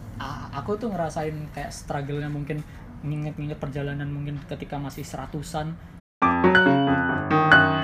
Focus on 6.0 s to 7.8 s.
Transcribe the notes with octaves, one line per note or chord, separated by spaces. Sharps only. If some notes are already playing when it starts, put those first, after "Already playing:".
F2 D6
F#3
F#6
C#3
F2
G1
D#3
F#2 F#6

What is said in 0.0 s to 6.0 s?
aku tuh ngerasain kayak struggle-nya mungkin nginget-nginget perjalanan mungkin ketika masih seratusan